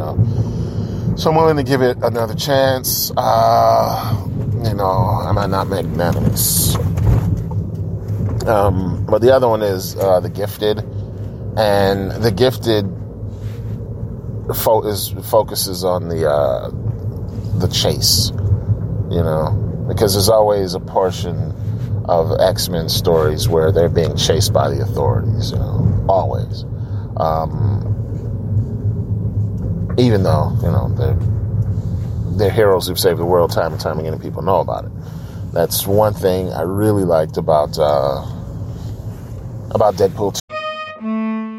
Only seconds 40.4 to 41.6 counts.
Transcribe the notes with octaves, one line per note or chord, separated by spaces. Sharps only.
D#5
A3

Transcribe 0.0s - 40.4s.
know. So I'm willing to give it another chance. Uh, you know, I might not magnanimous. Um, but the other one is uh, The Gifted. And The Gifted fo- is, focuses on the uh, the chase, you know, because there's always a portion of X Men stories where they're being chased by the authorities, you know, always. Um, even though you know they're they're heroes who've saved the world time and time again, and people know about it. That's one thing I really liked about uh, about Deadpool